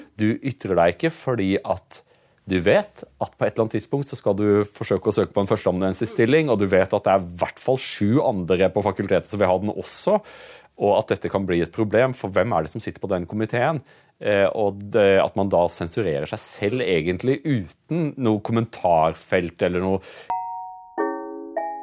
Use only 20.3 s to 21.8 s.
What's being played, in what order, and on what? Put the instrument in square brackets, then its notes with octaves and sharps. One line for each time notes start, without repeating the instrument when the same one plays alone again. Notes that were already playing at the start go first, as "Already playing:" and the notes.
Already playing: [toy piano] F#5 A#5
C#4 E4 G#4 C#5
E5 G#5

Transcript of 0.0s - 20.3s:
du ytrer deg ikke fordi at du vet at på et eller annet tidspunkt så skal du forsøke å søke på en førsteamanuensisstilling, og du vet at det er i hvert fall sju andre på fakultetet som vil ha den også, og at dette kan bli et problem, for hvem er det som sitter på den komiteen? Eh, og det, at man da sensurerer seg selv egentlig uten noe kommentarfelt eller noen